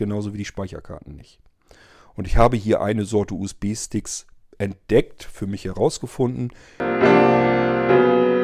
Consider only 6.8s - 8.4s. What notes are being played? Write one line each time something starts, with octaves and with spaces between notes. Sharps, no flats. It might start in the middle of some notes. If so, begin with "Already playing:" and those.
Already playing: C2 C3 F3 A#3 D4
C2 C3 F3 A#3 D4
C#3 F#3 B3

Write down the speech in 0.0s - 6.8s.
genauso wie die Speicherkarten nicht. Und ich habe hier eine Sorte USB-Sticks entdeckt, für mich herausgefunden,